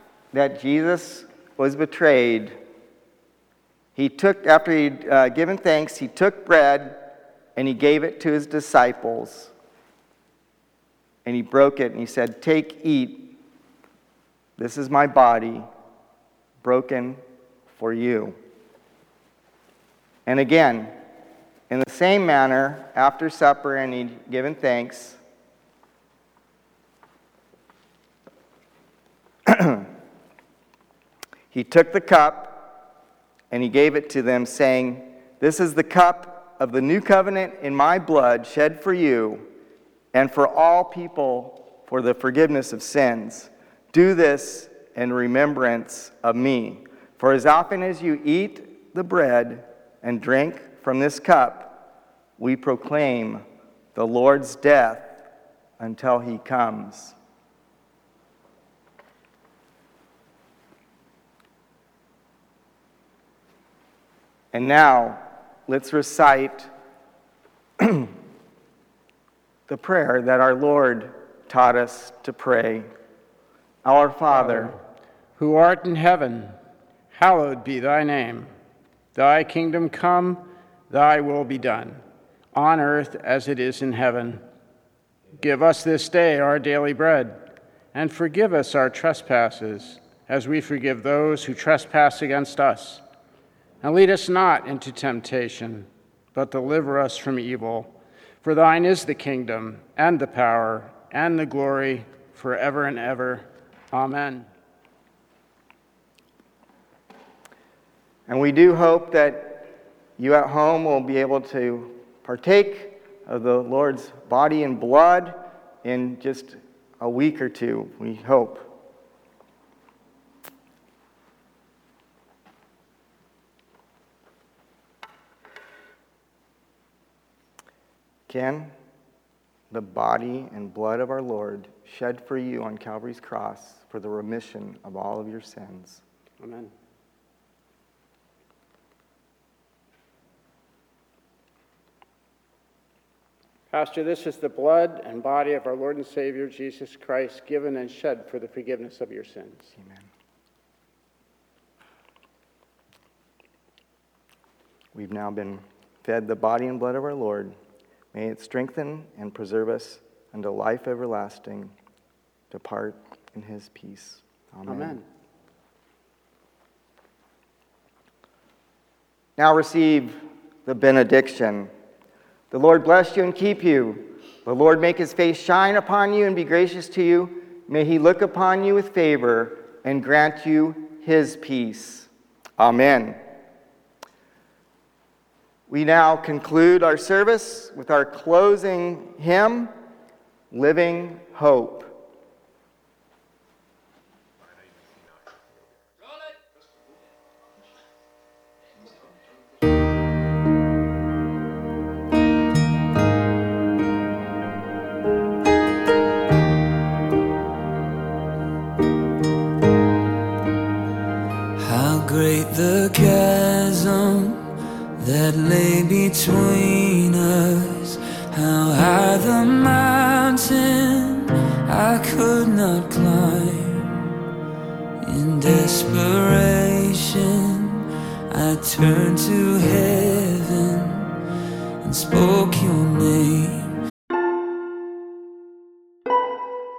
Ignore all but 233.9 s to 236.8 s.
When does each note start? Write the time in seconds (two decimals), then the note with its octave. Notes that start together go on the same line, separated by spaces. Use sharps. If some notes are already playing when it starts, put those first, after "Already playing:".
234.10 F4 A5
236.06 B4 B5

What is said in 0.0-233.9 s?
that Jesus was betrayed, he took, after he'd uh, given thanks, he took bread and he gave it to his disciples. And he broke it and he said, Take, eat. This is my body broken for you. And again, in the same manner, after supper and he'd given thanks, he took the cup and he gave it to them, saying, This is the cup of the new covenant in my blood, shed for you and for all people for the forgiveness of sins. Do this in remembrance of me. For as often as you eat the bread and drink from this cup, we proclaim the Lord's death until he comes. And now, let's recite the prayer that our Lord taught us to pray. Our Father, who art in heaven, hallowed be thy name. Thy kingdom come, thy will be done, on earth as it is in heaven. Give us this day our daily bread, and forgive us our trespasses, as we forgive those who trespass against us and lead us not into temptation, but deliver us from evil. For thine is the kingdom, and the power, and the glory, forever and ever. Amen. And we do hope that you at home will be able to partake of the Lord's body and blood in just a week or two, we hope. Ken, the body and blood of our Lord shed for you on Calvary's cross for the remission of all of your sins. Amen. Pastor, this is the blood and body of our Lord and Savior Jesus Christ, given and shed for the forgiveness of your sins. Amen. We've now been fed the body and blood of our Lord. May it strengthen and preserve us unto life everlasting. Depart in his peace. Amen. Amen. Now receive the benediction. The Lord bless you and keep you. The Lord make his face shine upon you and be gracious to you. May he look upon you with favor and grant you his peace. Amen. We now conclude our service with our closing hymn, Living Hope. Turned to heaven and spoke your name